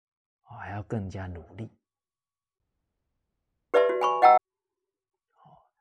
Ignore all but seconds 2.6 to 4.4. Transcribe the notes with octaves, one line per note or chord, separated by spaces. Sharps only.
G4 B4 D5 E5 A5 C6
F#4
G#5 B5 C#6
D#5 F#5 G5 A5 A#5 E6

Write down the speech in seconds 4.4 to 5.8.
哦，